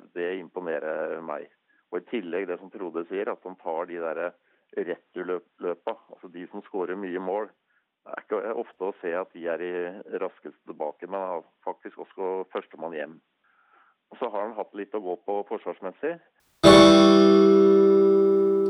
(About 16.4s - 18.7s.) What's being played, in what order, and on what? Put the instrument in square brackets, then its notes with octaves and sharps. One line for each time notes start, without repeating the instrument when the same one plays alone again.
[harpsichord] E3 G3 C#6